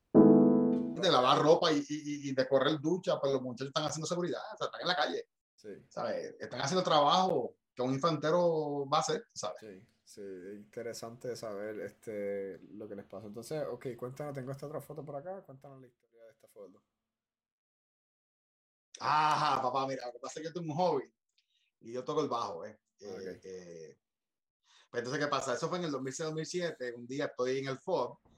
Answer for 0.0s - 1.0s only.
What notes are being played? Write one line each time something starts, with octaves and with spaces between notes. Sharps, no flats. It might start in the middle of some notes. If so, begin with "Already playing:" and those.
D#3 G#3 A3 B3 E4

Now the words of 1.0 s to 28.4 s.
Y de lavar ropa y, y, y de correr ducha, pues los muchachos están haciendo seguridad, o sea, están en la calle, Sí, ¿sabes? Están haciendo trabajo que un infantero va a hacer, ¿sabes? sí, sí, interesante saber este, lo que les pasó. Entonces, ok, cuéntanos, tengo esta otra foto por acá, cuéntanos la historia de esta foto. Ajá, papá, mira, lo que pasa es que esto es un hobby y yo toco el bajo, ¿eh? Eh, Ok. eh, pues entonces, ¿qué pasa? Eso fue en el 2006-2007, un día estoy en el FOB